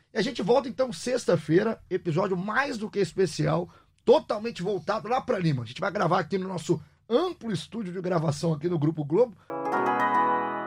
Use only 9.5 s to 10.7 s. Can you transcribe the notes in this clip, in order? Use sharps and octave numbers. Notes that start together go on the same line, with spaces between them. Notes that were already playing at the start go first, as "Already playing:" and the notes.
Already playing: C#3 E3 C#4 E4
G#4
B2 G#3 B3 F#4 A#4
G#4 B4
B4 D#5
E3 B3